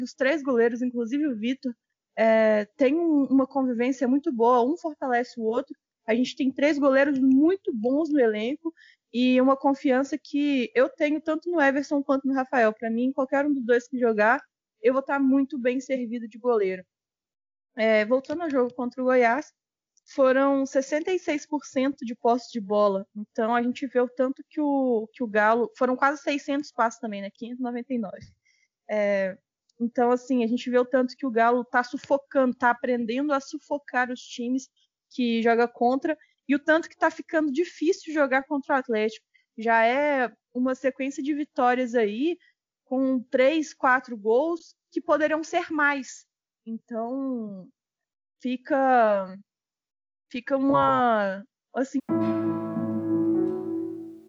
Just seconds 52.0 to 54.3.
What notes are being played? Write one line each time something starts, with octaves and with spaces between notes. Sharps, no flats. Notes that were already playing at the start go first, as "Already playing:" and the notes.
A2 E4
E3
A2
E3
F#4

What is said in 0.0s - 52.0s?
os três goleiros, inclusive o Vitor, é, tem uma convivência muito boa, um fortalece o outro. A gente tem três goleiros muito bons no elenco e uma confiança que eu tenho tanto no Everson quanto no Rafael. Para mim, qualquer um dos dois que jogar, eu vou estar muito bem servido de goleiro. É, voltando ao jogo contra o Goiás, foram 66% de posse de bola. Então a gente vê o tanto que o, que o Galo. Foram quase 600 passos também, né? 599. É, então, assim, a gente vê o tanto que o Galo tá sufocando, tá aprendendo a sufocar os times que joga contra e o tanto que tá ficando difícil jogar contra o Atlético. Já é uma sequência de vitórias aí com três, quatro gols que poderiam ser mais. Então, fica fica uma assim